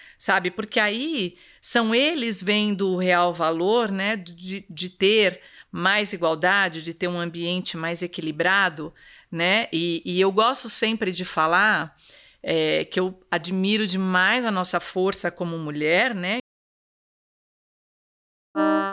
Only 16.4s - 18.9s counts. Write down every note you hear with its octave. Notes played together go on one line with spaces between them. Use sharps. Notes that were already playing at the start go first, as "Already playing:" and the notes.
G3 D#4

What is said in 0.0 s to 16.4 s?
sabe? Porque aí são eles vendo o real valor, né, de, de ter mais igualdade, de ter um ambiente mais equilibrado, né? E, e eu gosto sempre de falar é, que eu admiro demais a nossa força como mulher, né?